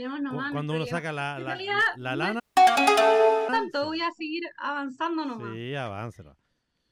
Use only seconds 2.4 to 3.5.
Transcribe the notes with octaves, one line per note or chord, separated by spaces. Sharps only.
F#4
A#3
C#4
G#4
A3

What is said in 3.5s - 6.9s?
es tanto, voy a seguir avanzando nomás. Sí, aváncelo.